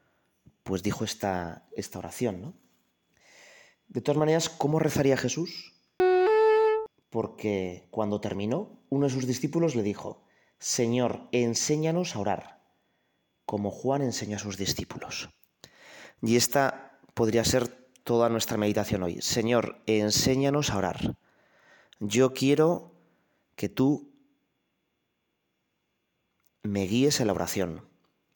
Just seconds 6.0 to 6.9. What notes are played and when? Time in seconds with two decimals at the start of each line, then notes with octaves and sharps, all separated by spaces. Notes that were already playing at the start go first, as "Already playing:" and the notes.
Already playing: F#4
6.26 A4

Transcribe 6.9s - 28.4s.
Porque cuando terminó, uno de sus discípulos le dijo, Señor, enséñanos a orar, como Juan enseñó a sus discípulos. Y esta podría ser toda nuestra meditación hoy. Señor, enséñanos a orar. Yo quiero que tú me guíes en la oración.